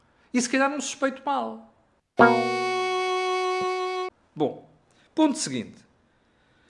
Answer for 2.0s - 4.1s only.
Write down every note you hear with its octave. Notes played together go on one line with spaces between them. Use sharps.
B2 A#3 F#4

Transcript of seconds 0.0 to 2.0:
E se calhar não suspeito mal.